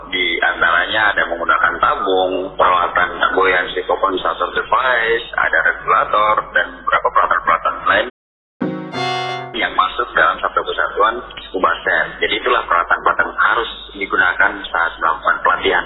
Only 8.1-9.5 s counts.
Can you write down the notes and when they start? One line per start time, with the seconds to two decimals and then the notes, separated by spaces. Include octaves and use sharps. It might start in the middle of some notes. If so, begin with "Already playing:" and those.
8.61 D#3 F#3 C4
8.93 F1 C3 F#4 F5 C7